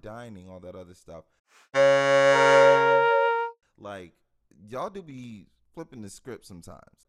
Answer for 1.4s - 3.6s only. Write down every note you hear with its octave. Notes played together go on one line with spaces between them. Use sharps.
C#3 C#5
A#4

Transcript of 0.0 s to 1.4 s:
dining, all that other stuff.